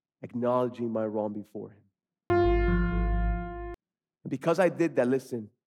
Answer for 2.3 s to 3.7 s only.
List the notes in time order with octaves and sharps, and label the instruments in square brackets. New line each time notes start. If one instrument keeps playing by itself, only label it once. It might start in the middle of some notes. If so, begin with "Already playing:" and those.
Already playing: [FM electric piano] G2 [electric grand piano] F4
[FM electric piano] G#1
F3
G#1